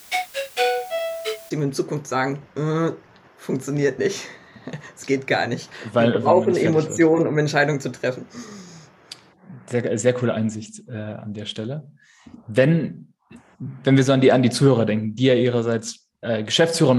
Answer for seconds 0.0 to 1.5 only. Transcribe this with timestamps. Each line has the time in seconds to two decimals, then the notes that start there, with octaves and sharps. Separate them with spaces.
0.12 F#5
0.35 C#5
0.57 B4 F#5
0.91 E5
1.25 A4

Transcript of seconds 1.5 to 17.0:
du ihm in Zukunft sagen, äh, funktioniert nicht. Es geht gar nicht. Weil, Wir brauchen Emotionen, um Entscheidungen zu treffen. Sehr, sehr coole Einsicht äh, an der Stelle. Wenn, wenn wir so an die, an die Zuhörer denken, die ja ihrerseits äh, Geschäftsführer und